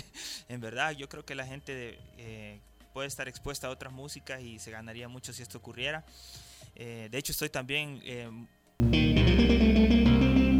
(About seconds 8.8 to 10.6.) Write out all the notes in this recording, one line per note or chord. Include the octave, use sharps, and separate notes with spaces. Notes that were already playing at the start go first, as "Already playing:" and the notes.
Already playing: C2 A#2
D#3
C2 C3 D#3
F3
A#3
A#3
A3
A3
A#3
C2 C3 A#3
C4
C4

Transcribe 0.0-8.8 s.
en verdad, yo creo que la gente puede estar expuesta a otras músicas y se ganaría mucho si esto ocurriera. de hecho, estoy también